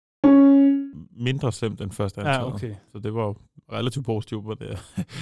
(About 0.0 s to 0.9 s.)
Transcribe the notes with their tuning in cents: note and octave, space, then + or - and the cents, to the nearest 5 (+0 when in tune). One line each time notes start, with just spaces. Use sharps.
C#4 +0